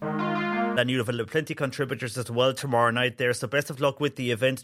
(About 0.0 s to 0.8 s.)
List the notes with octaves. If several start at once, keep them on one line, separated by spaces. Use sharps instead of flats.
D#3 G#3
F4
F4
A#3